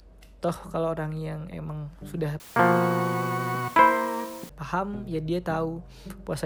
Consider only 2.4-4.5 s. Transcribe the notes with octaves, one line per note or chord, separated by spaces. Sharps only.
B2 F3 A#3 F#4 C#6
A#3 E4 C5 B5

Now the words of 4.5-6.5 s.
paham ya dia tahu puasa